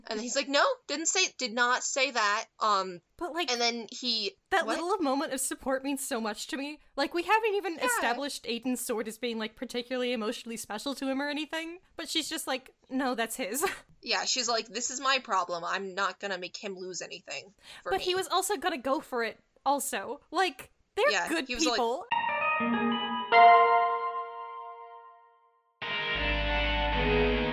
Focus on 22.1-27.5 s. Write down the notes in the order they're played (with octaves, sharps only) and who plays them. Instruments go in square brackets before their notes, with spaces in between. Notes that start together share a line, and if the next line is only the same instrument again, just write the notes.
[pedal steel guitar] A#5
D5
D#5
A#3
G#4
B5
[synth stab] A#4 F5 A#5 C6
[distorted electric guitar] G#3 A#4 [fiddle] A#5
[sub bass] G#1 [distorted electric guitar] G2 D4
[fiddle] F#5 A5
[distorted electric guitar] D#2 D#3 [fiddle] B3 G#4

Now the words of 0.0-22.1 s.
and he's like, no, didn't say, did not say that. Um, But like and then he, that what? little moment of support means so much to me. Like we haven't even established Aidan's sword as being like particularly emotionally special to him or anything. But she's just like, no, that's his. yeah, she's like, this is my problem. I'm not gonna make him lose anything. But me. he was also gonna go for it. Also, like they're yeah, good he was people.